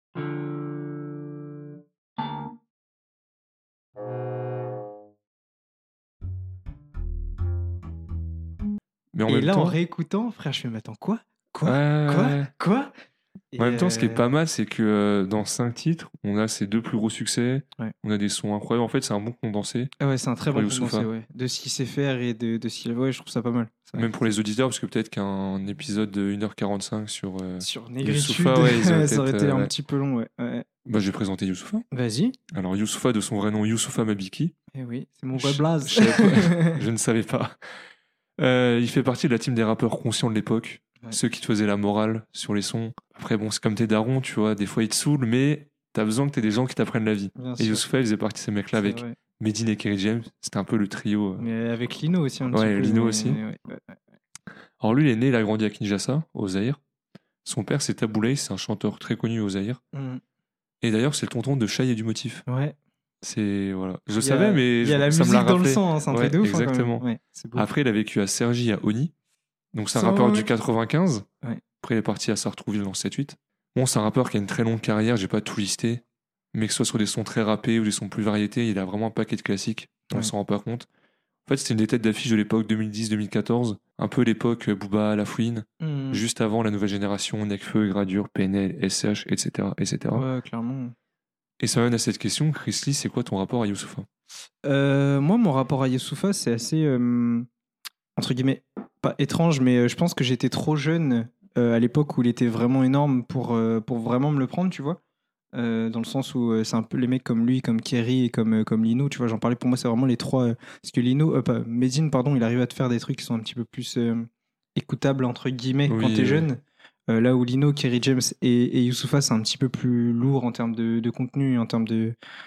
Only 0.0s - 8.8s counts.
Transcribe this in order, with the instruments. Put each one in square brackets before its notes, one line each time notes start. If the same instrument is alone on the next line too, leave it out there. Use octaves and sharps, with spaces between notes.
[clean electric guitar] D3 F3
D2 A#3 A5
[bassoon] G#2 [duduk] B2
[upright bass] F#2
D3
D#1
F2
E2
E2
G#3